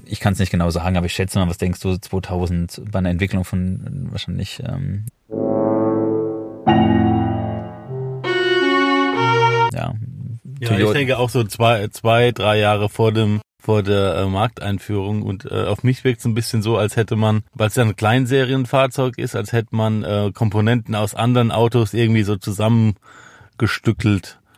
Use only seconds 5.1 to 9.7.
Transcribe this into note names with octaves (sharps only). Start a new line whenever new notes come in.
G#1 A2
F2 A2 F#5 G#5 A#6 F7
C3
F4 F#4
C#4
B2 A#4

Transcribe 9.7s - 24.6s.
ja ja, ich denke auch so zwei, zwei, drei Jahre vor dem vor der äh, Markteinführung und äh, auf mich wirkt es ein bisschen so, als hätte man, weil es ja ein Kleinserienfahrzeug ist, als hätte man äh, Komponenten aus anderen Autos irgendwie so zusammengestückelt.